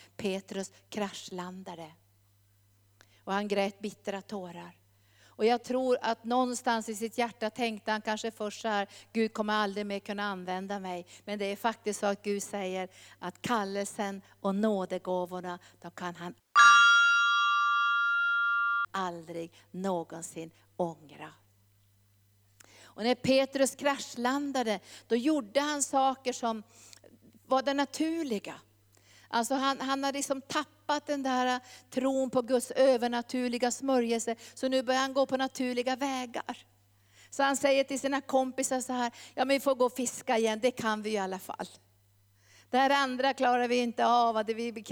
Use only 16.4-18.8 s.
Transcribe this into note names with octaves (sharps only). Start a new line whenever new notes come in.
D6 F6 G#6